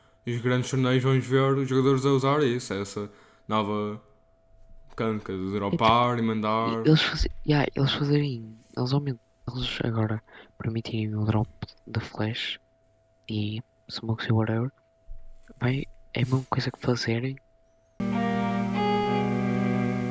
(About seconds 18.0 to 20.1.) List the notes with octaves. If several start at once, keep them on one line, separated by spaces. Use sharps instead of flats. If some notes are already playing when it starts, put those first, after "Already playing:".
Already playing: A#2 G3
A#3 A#4
G#4
B2 G3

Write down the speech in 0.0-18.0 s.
os grandes torneios, vamos ver os jogadores a usar isso, essa nova mecânica de dropar e mandar. Eles, fazem, yeah, eles fazerem. Eles aumentam. Eles agora permitirem o drop da flash e smokes e whatever. Vai, é a mesma coisa que fazerem